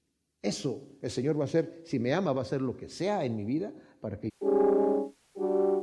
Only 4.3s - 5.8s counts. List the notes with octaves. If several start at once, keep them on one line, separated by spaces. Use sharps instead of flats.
G3 G#3 C#4 D#4 G4 G#4
G3 D4 F#4 G4